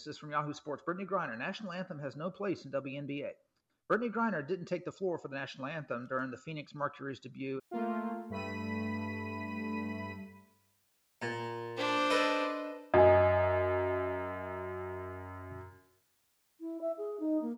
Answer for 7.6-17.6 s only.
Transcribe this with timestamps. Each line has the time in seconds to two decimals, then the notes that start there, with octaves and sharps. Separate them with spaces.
7.71 A3 A#3 F4
8.30 G2 A3 B5 B6 D#7
11.22 A#2
11.76 D4 C5
12.10 A4 B4 D#5
12.94 F#2 D#5 G#5
16.60 E4
16.81 E5
16.97 G#4
17.19 D#4
17.41 A#3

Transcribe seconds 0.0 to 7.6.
This is from Yahoo Sports. Brittney Griner. National anthem has no place in WNBA. Brittney Griner didn't take the floor for the national anthem during the Phoenix Mercury's debut